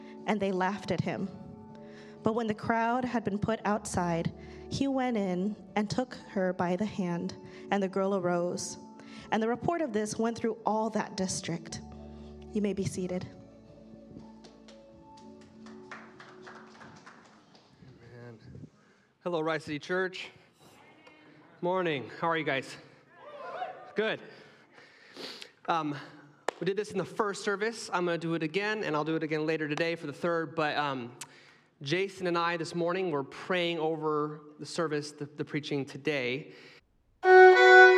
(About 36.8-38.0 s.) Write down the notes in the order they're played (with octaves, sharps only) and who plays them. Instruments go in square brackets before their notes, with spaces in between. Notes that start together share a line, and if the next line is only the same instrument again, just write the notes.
[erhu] F#4
[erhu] F#4 [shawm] B4